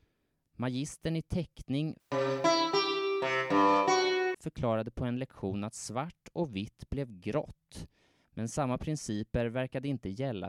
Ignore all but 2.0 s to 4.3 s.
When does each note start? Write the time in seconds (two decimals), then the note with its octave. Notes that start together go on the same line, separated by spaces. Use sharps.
2.12 C3
2.44 E4
2.73 G4
3.22 C3
3.50 G2
3.87 F#4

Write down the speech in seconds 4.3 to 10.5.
förklarade på en lektion att svart och vitt blev grått, men samma principer verkade inte gälla